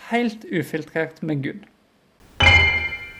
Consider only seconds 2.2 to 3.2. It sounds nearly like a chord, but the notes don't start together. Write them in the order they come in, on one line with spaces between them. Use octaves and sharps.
F#7 D7 C7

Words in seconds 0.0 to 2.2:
helt ufiltrert med Gud.